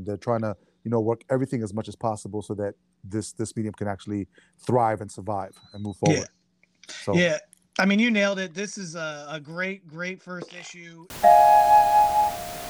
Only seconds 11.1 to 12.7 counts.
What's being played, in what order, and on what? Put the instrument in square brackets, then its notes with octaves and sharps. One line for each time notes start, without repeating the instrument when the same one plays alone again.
[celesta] D#5 F5 F#5 [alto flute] G#5